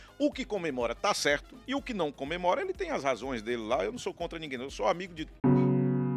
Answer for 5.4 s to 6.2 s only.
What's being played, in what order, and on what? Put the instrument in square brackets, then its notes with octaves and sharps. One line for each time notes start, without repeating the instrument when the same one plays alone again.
[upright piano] C#3 F#3 B3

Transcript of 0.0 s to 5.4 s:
o que comemora tá certo e o que não comemora, ele tem as razões dele lá. Eu não sou contra ninguém, eu sou amigo de